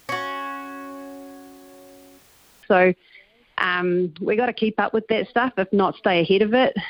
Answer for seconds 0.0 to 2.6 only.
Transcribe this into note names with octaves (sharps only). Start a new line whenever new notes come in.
C#4 F#4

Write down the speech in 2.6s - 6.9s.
So um, we've got to keep up with that stuff, if not stay ahead of it.